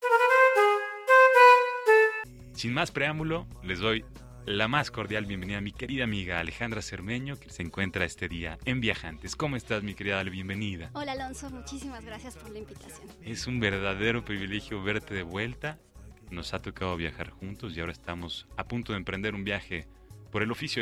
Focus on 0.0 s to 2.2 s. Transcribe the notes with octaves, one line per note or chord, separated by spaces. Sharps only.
B4
A#4
B4
C5
G#4
C5
B4
A4